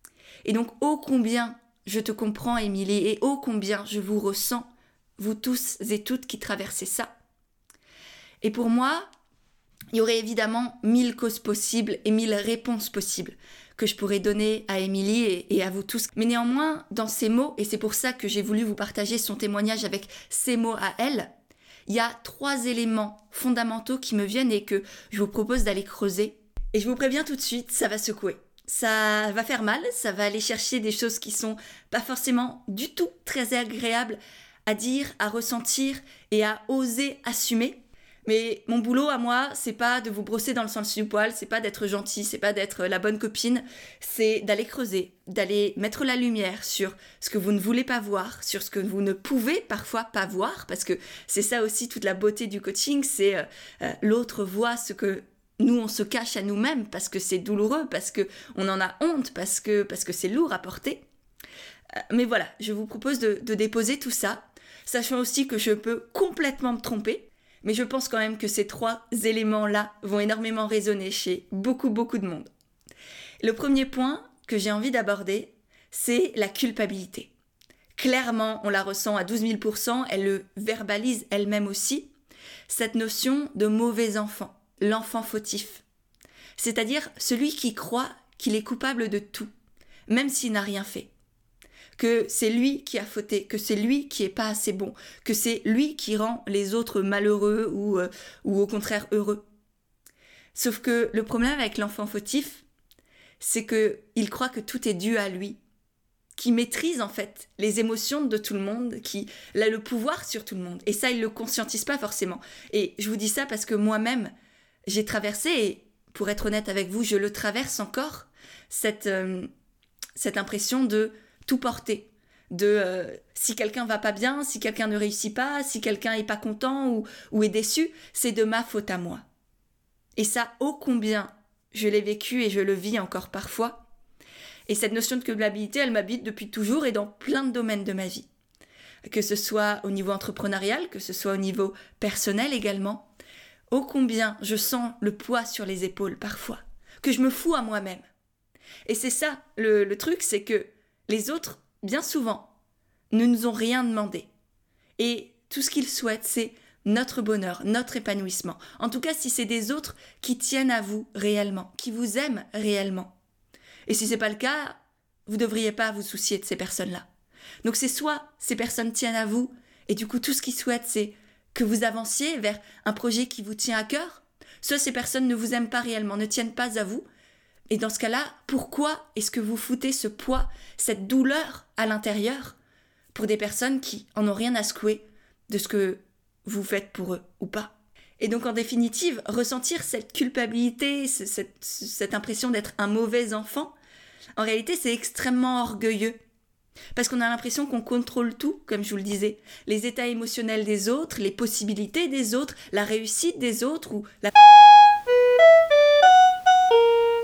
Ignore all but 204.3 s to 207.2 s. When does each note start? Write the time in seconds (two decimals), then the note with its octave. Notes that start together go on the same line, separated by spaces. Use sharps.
204.36 G#5
205.08 B4
205.39 E5
205.71 D5
206.03 F#5
206.46 F#5
206.71 A#4